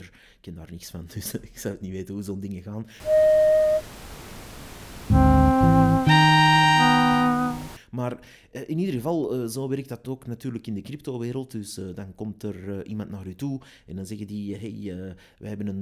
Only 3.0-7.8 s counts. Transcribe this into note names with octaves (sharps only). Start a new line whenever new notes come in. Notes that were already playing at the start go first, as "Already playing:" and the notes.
D#5
G#1 D2 G#2 C4
G#1 E3
D#3 G5 A#5
B3